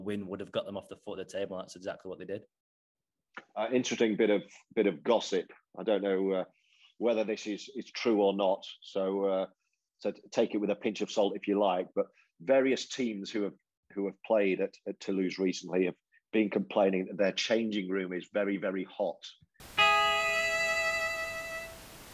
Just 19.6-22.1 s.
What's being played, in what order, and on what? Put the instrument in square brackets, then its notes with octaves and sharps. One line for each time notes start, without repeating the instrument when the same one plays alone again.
[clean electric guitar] G#4 [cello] E5